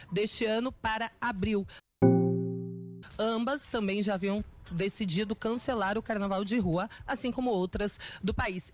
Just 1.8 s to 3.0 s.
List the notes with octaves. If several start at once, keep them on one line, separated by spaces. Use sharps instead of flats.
A#2 F3 C4 G4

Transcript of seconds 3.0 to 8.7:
Ambas também já haviam decidido cancelar o carnaval de rua, assim como outras do país.